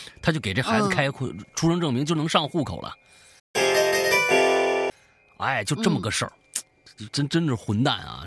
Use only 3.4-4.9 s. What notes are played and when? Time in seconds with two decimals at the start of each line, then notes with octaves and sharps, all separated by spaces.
3.55 F2 C3 F3 G#4 C5
3.74 C5 D#5
3.93 C5 D#5
4.04 D#5
4.11 B4 D5
4.29 F2 C3 F3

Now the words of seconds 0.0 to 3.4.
他就给这孩子开出出生证明就能上户口了，